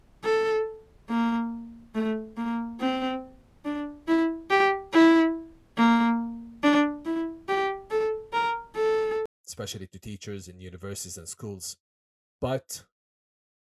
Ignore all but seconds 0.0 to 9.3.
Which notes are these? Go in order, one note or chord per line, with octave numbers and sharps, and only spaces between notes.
A4
A#3
A3
A#3
C4
D4
E4
G4
E4
A#3
D4
E4
G4
A4
A#4
A4